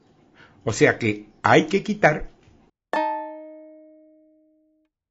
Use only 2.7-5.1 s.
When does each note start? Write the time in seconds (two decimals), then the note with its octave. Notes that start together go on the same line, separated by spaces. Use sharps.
2.93 D#4 A5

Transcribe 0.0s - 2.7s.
O sea que hay que quitar